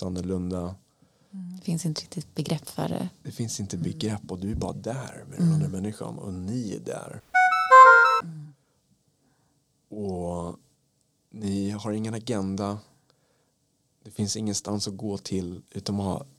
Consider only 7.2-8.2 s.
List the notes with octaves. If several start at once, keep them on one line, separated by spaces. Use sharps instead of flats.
F#5
E6
C5
A#4
E6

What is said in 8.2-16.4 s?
Mm. Och ni har ingen agenda. Det finns ingenstans att gå till utan man